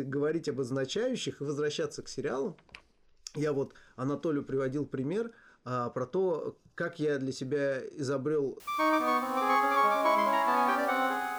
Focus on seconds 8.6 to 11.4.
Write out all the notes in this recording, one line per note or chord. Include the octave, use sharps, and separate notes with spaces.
D6
D#4 C#6
D6
B3
C#6
C4
G#4 D6
C#6
C#4
D6
C#6
G#3
D6
E4 C#6
C6
C#4
A#5
B3 A5
G#5
G4 G5
D5
C4 F#5
G#4